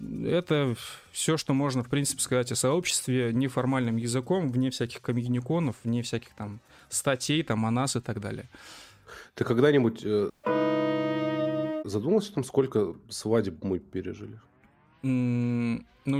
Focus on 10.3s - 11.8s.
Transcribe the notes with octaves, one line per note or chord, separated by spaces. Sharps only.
C#2 A2 D#4 B4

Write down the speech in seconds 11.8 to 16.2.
задумался о том, сколько свадеб мы пережили? Ну,